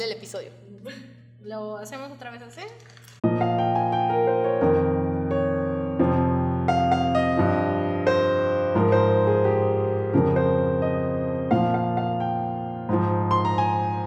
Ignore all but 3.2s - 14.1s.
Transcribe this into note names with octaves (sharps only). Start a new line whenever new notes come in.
A#2 F3 D#5
F5
G5
G#5
G5
A#4
C5
C#5
F2 D#3 A#4
C#5
F2 C3 F3
F5
F5
D#5
G2 F3
C5
G#2 F3 A#4
C5
G#4
G4
F2 C#3 F3 A#4
C5
D#5
A#2 F3 F5
F5
F5
G5
G#2 F3
C6
A#5
G#5